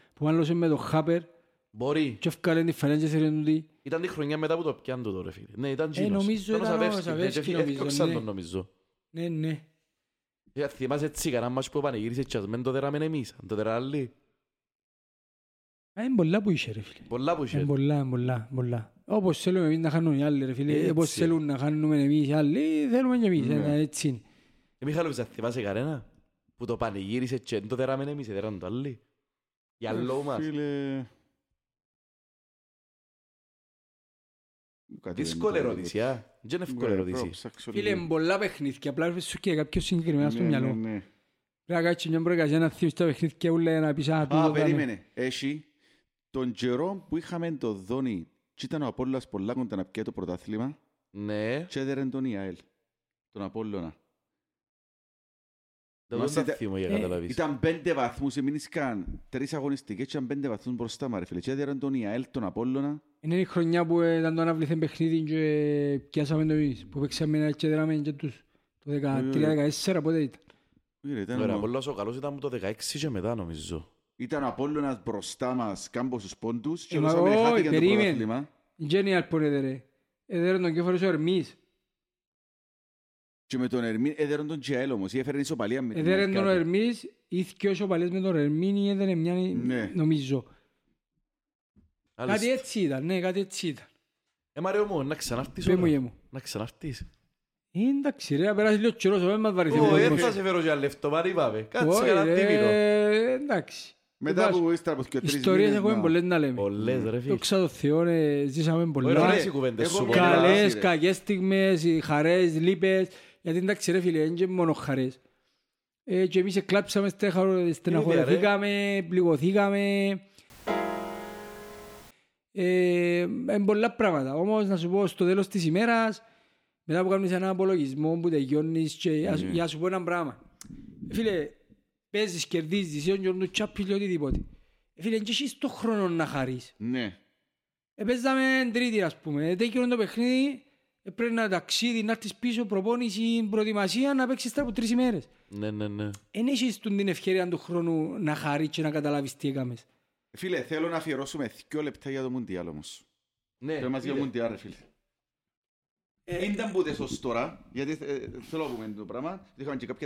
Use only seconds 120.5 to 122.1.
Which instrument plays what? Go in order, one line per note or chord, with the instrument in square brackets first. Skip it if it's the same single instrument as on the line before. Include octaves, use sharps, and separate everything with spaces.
[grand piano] F#3 G#3 E4 F4 G#4 A#4